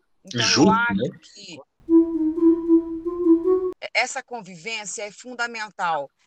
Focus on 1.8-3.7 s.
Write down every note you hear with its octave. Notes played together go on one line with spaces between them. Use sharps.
E4
D#4
F4
E4
E4
F4
E4
F#4